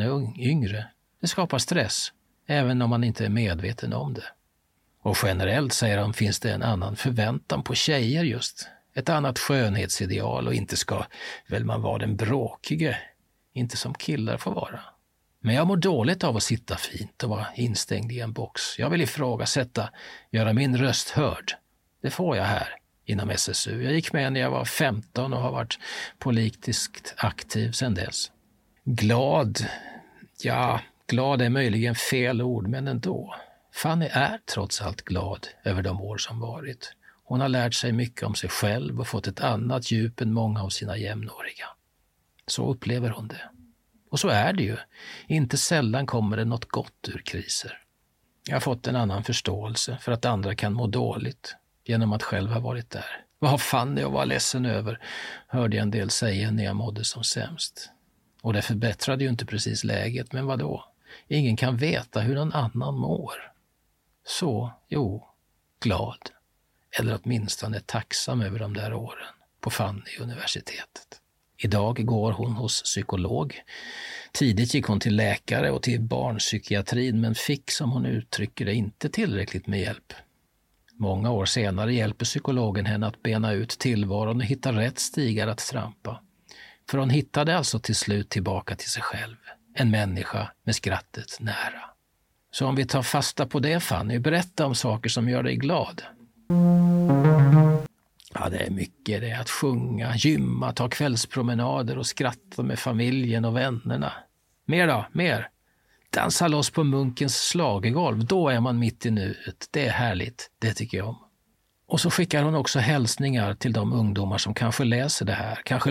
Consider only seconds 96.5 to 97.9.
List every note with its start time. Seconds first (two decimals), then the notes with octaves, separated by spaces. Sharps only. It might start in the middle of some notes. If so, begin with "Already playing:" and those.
Already playing: F3
97.09 C#3
97.24 D#3
97.38 C#3
97.52 D#3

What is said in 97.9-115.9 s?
Ja, det är mycket det. Att sjunga, gymma, ta kvällspromenader och skratta med familjen och vännerna. Mer då? Mer? Dansa loss på munkens slagergolv. Då är man mitt i nuet. Det är härligt. Det tycker jag om. Och så skickar hon också hälsningar till de ungdomar som kanske läser det här, kanske